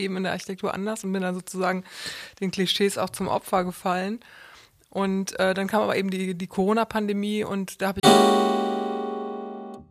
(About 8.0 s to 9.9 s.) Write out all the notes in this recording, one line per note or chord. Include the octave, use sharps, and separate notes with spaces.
G#3 A#3 C#4 E4 F#4 G4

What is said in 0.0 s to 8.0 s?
eben in der Architektur anders und bin dann sozusagen den Klischees auch zum Opfer gefallen. Und äh, dann kam aber eben die, die Corona-Pandemie und da habe